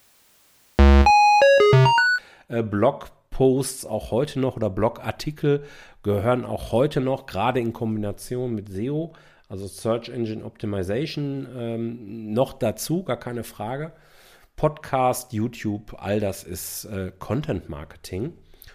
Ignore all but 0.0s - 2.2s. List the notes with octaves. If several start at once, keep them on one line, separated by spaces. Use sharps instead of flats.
C#2
G#5
C#5
G#4
C3
A#5
F#6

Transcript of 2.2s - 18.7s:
äh, Blogposts auch heute noch oder Blogartikel gehören auch heute noch, gerade in Kombination mit SEO, also Search Engine Optimization, ähm, noch dazu, gar keine Frage. Podcast, YouTube, all das ist äh, Content Marketing.